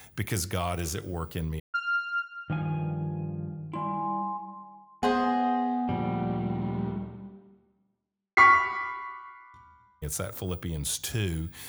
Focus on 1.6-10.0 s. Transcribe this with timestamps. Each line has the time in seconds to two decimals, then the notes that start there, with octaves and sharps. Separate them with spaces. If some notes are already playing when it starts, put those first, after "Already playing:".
1.74 F6
2.50 G2 D#3 F3 G#5
3.74 G3 E4 G#5 C6
5.03 B3 G#4 C5 D#5 F#5
5.89 D2 A#2 F3 G3
8.37 B5 C#6 D6 F6 B6 C7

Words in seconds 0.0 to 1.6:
because God is at work in me.